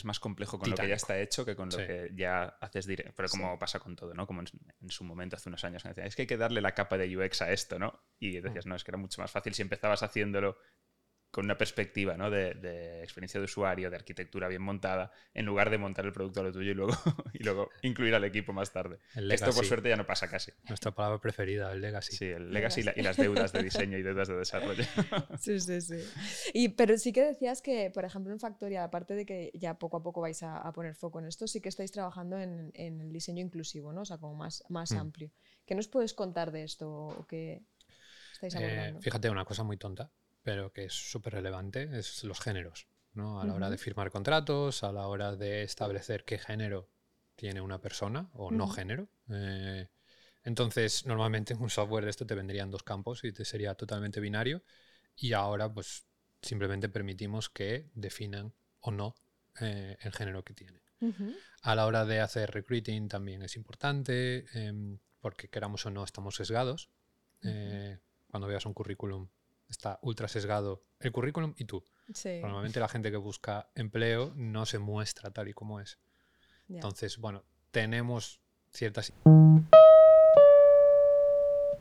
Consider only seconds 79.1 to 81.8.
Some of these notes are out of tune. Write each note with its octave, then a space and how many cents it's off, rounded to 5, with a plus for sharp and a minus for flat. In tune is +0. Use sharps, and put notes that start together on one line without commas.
D#3 +15
D#5 +35
D5 -35